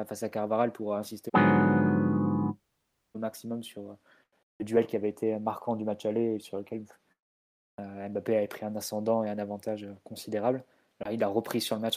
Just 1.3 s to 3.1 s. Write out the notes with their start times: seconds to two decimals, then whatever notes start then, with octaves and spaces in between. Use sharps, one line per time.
1.34 G#2 D3 F3 F#3 B3 G#4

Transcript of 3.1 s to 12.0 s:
au maximum sur euh, le duel qui avait été marquant du match aller et sur lequel euh, Mbappé avait pris un ascendant et un avantage considérable. Il a repris sur le match